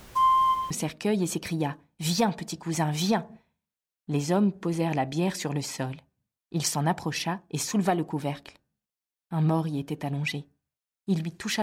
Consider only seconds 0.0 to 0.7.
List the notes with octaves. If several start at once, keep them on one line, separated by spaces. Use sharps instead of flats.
C6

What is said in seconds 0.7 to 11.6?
cercueil et s'écria Viens, petit cousin, viens. Les hommes posèrent la bière sur le sol. Il s'en approcha et souleva le couvercle. Un mort y était allongé. Il lui toucha